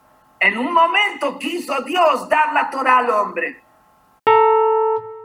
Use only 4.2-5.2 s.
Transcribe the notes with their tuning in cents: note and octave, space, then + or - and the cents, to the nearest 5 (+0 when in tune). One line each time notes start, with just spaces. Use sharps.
A4 +0 A#5 -10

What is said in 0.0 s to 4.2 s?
En un momento quiso Dios dar la Torah al hombre.